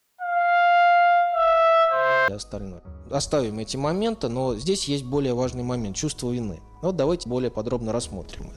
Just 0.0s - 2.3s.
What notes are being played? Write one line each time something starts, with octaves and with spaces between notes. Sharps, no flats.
F5
E5
C5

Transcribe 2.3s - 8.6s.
остальное. Оставим эти моменты, но здесь есть более важный момент– чувство вины. Вот давайте более подробно рассмотрим.